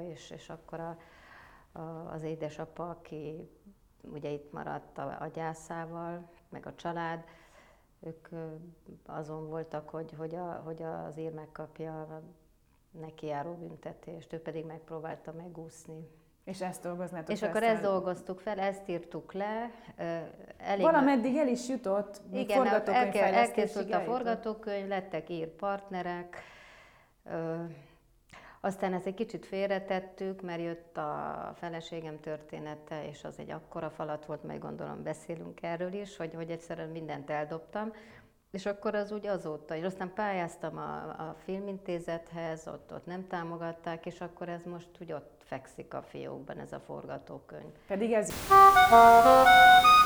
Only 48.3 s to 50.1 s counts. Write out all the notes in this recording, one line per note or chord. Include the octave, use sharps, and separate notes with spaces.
G4
F#5
A#3
C4
F#5
D#6